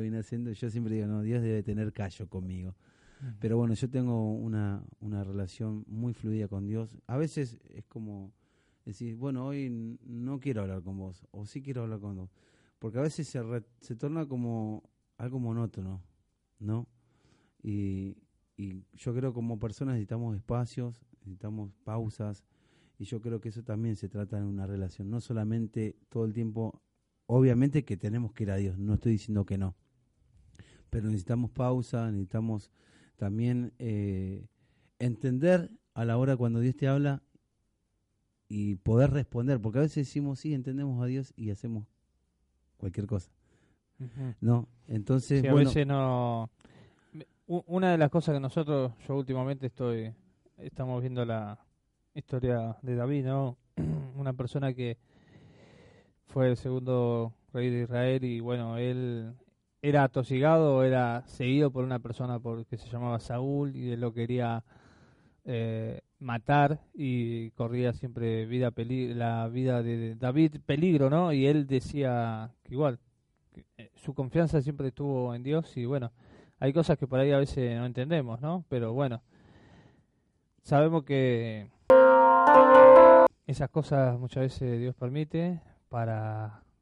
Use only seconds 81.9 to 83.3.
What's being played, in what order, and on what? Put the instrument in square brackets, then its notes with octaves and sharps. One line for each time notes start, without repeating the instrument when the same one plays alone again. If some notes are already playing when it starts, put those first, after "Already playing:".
Already playing: [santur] A#3 C4
D4
C4
D4
E4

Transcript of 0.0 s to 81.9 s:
viene haciendo, y yo siempre digo, no, Dios debe tener callo conmigo. Pero bueno, yo tengo una, una relación muy fluida con Dios. A veces es como decir, bueno, hoy no quiero hablar con vos, o sí quiero hablar con vos. Porque a veces se, re- se torna como algo monótono, ¿no? Y, y yo creo que como personas necesitamos espacios, necesitamos pausas, y yo creo que eso también se trata en una relación. No solamente todo el tiempo, obviamente que tenemos que ir a Dios, no estoy diciendo que no pero necesitamos pausa, necesitamos también eh, entender a la hora cuando Dios te habla y poder responder, porque a veces decimos sí, entendemos a Dios y hacemos cualquier cosa. ¿no? Entonces, Sí, a bueno, veces no. Una de las cosas que nosotros, yo últimamente estoy, estamos viendo la historia de David, ¿no? Una persona que fue el segundo rey de Israel y bueno, él era atosigado, era seguido por una persona por, que se llamaba Saúl y él lo quería eh, matar y corría siempre vida la vida de David peligro, ¿no? Y él decía que igual eh, su confianza siempre estuvo en Dios y bueno, hay cosas que por ahí a veces no entendemos, ¿no? Pero bueno, sabemos que